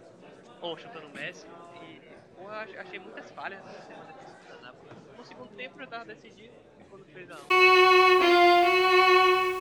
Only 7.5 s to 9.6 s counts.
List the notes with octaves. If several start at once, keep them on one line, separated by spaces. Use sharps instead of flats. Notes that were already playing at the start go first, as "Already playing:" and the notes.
Already playing: F#4
F4
F#4